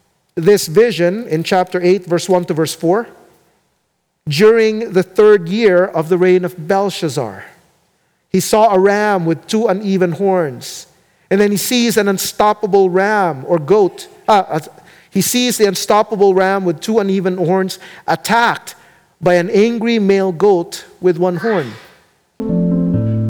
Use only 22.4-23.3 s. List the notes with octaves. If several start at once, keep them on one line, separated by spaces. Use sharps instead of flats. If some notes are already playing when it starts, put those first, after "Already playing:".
Already playing: A3 C4
F3 D4
C4
C4
A2 D4